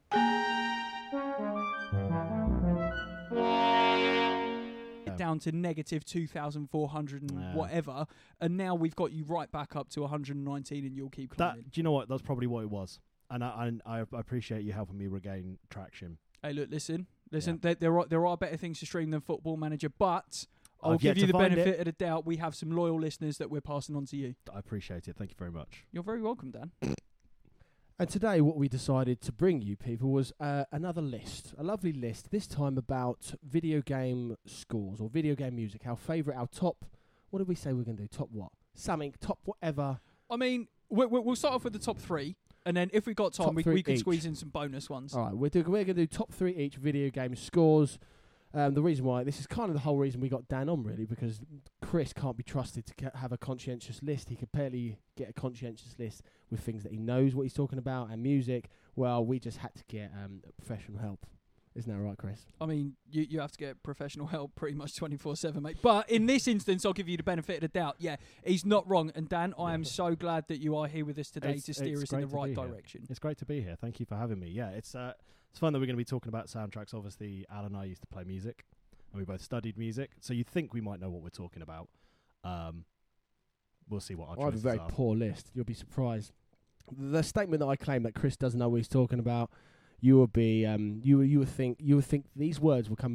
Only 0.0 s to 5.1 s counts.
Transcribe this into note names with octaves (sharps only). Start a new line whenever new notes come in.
A#3 G#4 G5 G#5 A#5
C#4
G#3
D6
G6
G2
E3
A3
B1
F3
E5
F#6
F#2 A#3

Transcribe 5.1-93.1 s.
hit down to negative 2400 and Yeah. whatever and now we've got you right back up to 119 and you'll keep climbing That do you know what? That's probably what it was. And I I, I appreciate you helping me regain traction. hey look listen listen there, there are there are better things to stream than football manager but I'll I've yet give you to the find benefit it. of the doubt we have some loyal listeners that we're passing on to you I appreciate it. Thank you very much. you're very welcome dan And today, what we decided to bring you people was uh, another list, a lovely list. This time about video game scores or video game music. Our favourite, our top. What did we say we're going to do? Top what? Something. Top whatever. i mean we, we, we'll start off with the top three and then if we got time Top we, we could each. squeeze in some bonus ones All right, we're, do, we're going to do top three each video game scores. Um, the reason why this is kind of the whole reason we got Dan on really because Chris can't be trusted to ca- have a conscientious list. He could barely get a conscientious list with things that he knows what he's talking about and music. Well, we just had to get um, professional help. Isn't that right, Chris? I mean, you, you have to get professional help pretty much 24 7, mate. But in this instance, I'll give you the benefit of the doubt. Yeah, he's not wrong. And Dan, I am so glad that you are here with us today It's- to steer us in the right be here. direction. It's great to be here. Thank you for having me. Yeah, it's uh, it's fun that we're going to be talking about soundtracks. Obviously, Al and I used to play music, and we both studied music, so you think we might know what we're talking about. Um, we'll see what our I have a very are. poor list. You'll be surprised. The statement that I claim that Chris doesn't know what he's talking about, you will be, um, you you would think, you would think these words will come